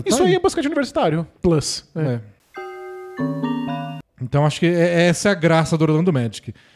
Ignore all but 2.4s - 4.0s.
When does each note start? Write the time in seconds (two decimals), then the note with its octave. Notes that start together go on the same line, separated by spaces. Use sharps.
2.54 F#4 G5 D#6 G6 C7
3.17 D#3 C4 C#4 C#6 A6
3.43 B3 C#4 A#5 D6 A#6 F7
3.67 D#3 F5 B5 F#6 F7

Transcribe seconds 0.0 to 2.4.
tá Isso aí é basquete universitário. Plus. É. É.